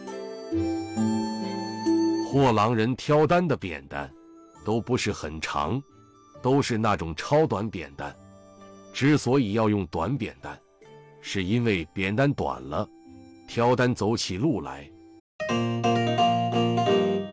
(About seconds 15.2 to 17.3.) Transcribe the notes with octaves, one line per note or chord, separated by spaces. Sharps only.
D#5
A#2 A#3 C5
A#2 A#3 C5
A#4
D#4
A#2 F3 A#3 F4
A#2 F3 A#3
F4
G2 F3 A#3 D#4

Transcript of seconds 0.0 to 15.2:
货郎人挑担的扁担，都不是很长，都是那种超短扁担。之所以要用短扁担，是因为扁担短了，挑担走起路来。